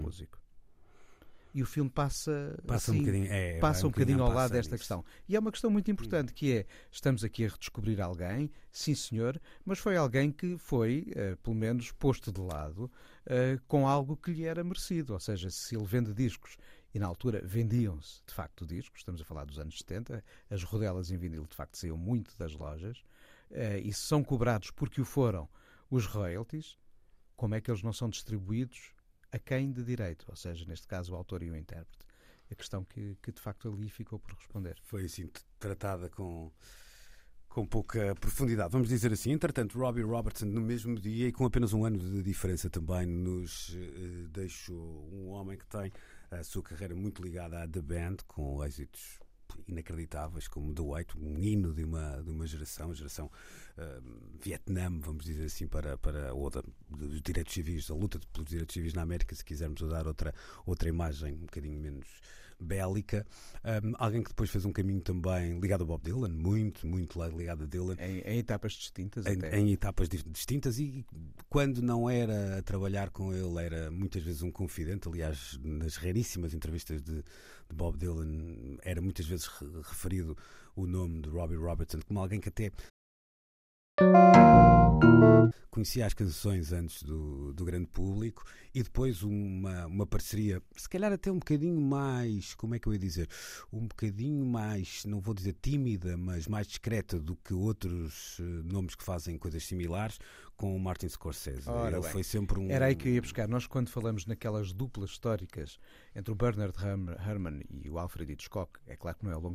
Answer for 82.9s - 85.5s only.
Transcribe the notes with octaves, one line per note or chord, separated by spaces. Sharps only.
F#3 D5
F4
D#2
A#1
A#2 E4 F6
A3